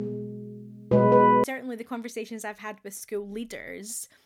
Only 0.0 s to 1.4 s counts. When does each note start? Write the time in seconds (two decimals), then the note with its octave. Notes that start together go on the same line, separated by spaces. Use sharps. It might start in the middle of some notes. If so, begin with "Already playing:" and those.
Already playing: B2 G#3
0.91 B2 G#3 B4
1.12 B4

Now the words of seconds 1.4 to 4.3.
certainly the conversations I've had with school leaders